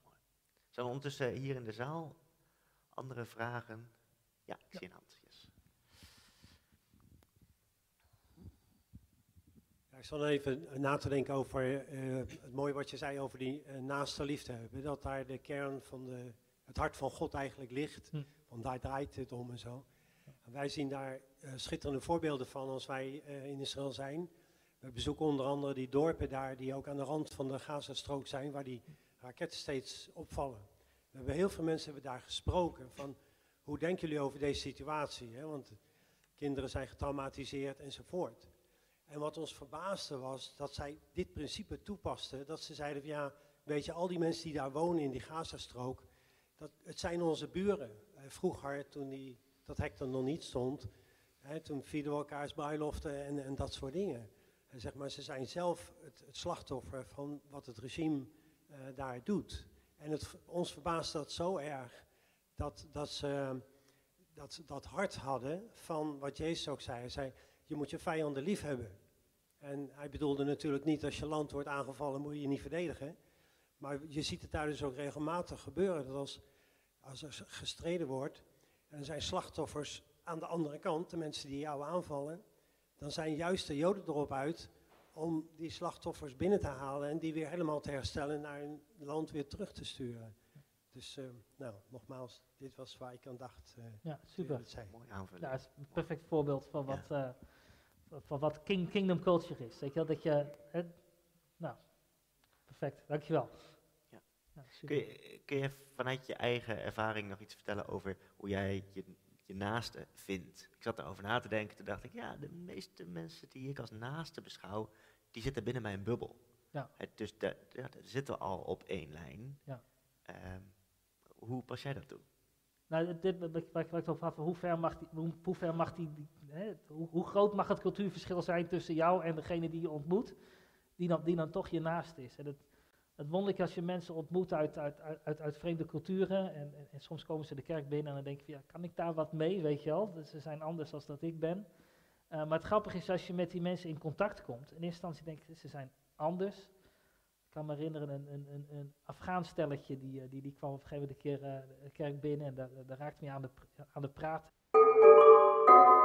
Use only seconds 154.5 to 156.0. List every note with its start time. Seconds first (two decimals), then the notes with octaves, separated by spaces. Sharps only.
154.74 A4 G5
155.02 G4 A4 D5 G#5
155.18 C6 D6
155.67 F#4 C#5 D#5 F#5 D#6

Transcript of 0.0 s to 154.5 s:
Mooi. Zijn er ondertussen hier in de zaal andere vragen? Ja, ik ja. zie een hand. Yes. ik zal even na te denken over uh, het mooie wat je zei over die uh, naaste liefde hebben. Dat daar de kern van de, het hart van God eigenlijk ligt. Hm. Want daar draait het om en zo. En wij zien daar schitterende voorbeelden van als wij in Israël zijn. We bezoeken onder andere die dorpen daar die ook aan de rand van de Gazastrook zijn, waar die raketten steeds opvallen. We hebben heel veel mensen hebben daar gesproken van hoe denken jullie over deze situatie? Hè? Want kinderen zijn getraumatiseerd enzovoort. En wat ons verbaasde was dat zij dit principe toepasten. Dat ze zeiden van ja, weet je, al die mensen die daar wonen in die Gazastrook, dat, het zijn onze buren. vroeger, toen die, dat hek er nog niet stond, toen vielen we elkaars bruiloften en, en dat soort dingen. En zeg maar, ze zijn zelf het, het slachtoffer van wat het regime daar doet. En het, ons verbaast dat zo erg dat, dat ze dat, dat hart hadden van wat Jezus ook zei. Hij zei, je moet je vijanden lief hebben. En hij bedoelde natuurlijk niet als je land wordt aangevallen moet je je niet verdedigen. Maar je ziet het daar dus ook regelmatig gebeuren. Dat als, als er gestreden wordt en er zijn slachtoffers aan de andere kant, de mensen die jou aanvallen, dan zijn juist de Joden erop uit om die slachtoffers binnen te halen en die weer helemaal te herstellen naar hun land weer terug te sturen. Dus uh, nou, nogmaals, dit was waar ik aan dacht. Uh, ja, super. Mooi aanvulling. Ja, het is een perfect voorbeeld van wat, ja. uh, van wat king, kingdom culture is. Weet je wel, dat je, nou, perfect, dankjewel. Ja. ja kun, je, kun je vanuit je eigen ervaring nog iets vertellen over hoe jij je, je naaste vindt? Ik zat erover na te denken, toen dacht ik, ja, de meeste mensen die ik als naaste beschouw, die zitten binnen mijn bubbel. Ja. Het, dus daar zitten we al op één lijn. Ja. Um, hoe pas jij dat toe? Nou, dit, waar ik het over had, hoe ver mag die, hoe, hoe ver mag die, hè, hoe, hoe, groot mag het cultuurverschil zijn tussen jou en degene die je ontmoet, die dan, die dan toch je naast is. En het wonderlijk als je mensen ontmoet uit, uit, uit, uit vreemde culturen en, en, soms komen ze de kerk binnen en dan denk je, ja, kan ik daar wat mee, weet je wel? Dus ze zijn anders dan dat ik ben. Uh, maar het grappige is als je met die mensen in contact komt, in eerste instantie denk je, ze zijn anders, ik kan me herinneren, een, een, een, een Afghaans stelletje, die, eh, die, die kwam op een gegeven moment keer uh, de kerk binnen en daar, daar raakte me aan de, aan de praat.